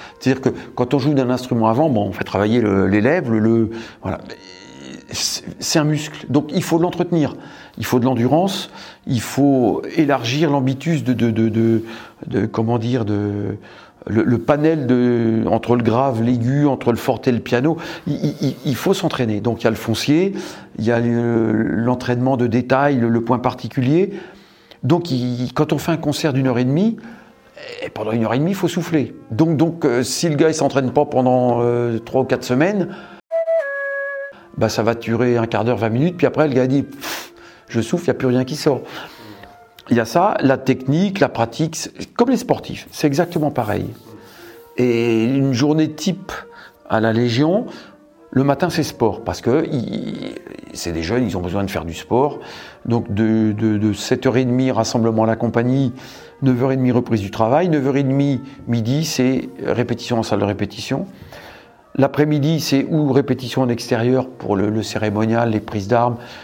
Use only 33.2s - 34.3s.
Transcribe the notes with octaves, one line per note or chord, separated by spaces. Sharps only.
E5
E5
C#5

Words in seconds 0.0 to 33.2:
C'est-à-dire que quand on joue d'un instrument avant, bon, on fait travailler l'élève, le, voilà. C'est un muscle, donc il faut l'entretenir. Il faut de l'endurance, il faut élargir l'ambitus de, comment dire, le, panel de, entre le grave, l'aigu, entre le forte et le piano, il, faut s'entraîner. Donc il y a le foncier, il y a l'entraînement de détail, le, point particulier. Donc, quand on fait un concert d'une heure et demie, pendant une heure et demie, il faut souffler. Donc, donc euh, si le gars ne s'entraîne pas pendant euh, trois ou quatre semaines,